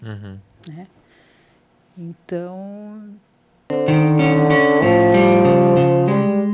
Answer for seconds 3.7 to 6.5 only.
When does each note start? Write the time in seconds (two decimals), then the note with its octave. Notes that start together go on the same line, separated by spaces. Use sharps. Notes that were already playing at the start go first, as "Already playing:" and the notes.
Already playing: D3 C4
3.88 D#3
4.19 C#4
4.50 C#4
4.82 A2 F3
5.14 G3
5.45 C#3
5.77 C#3
6.08 G3 G#3